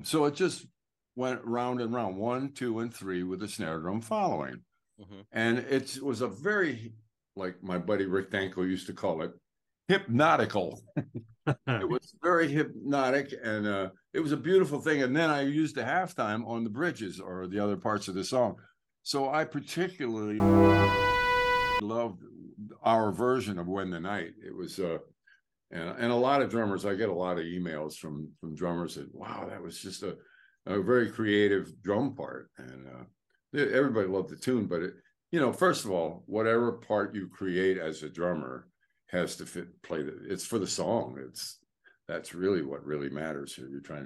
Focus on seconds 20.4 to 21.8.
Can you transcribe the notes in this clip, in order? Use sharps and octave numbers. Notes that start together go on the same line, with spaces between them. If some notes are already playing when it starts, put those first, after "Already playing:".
Already playing: G2 E3
B4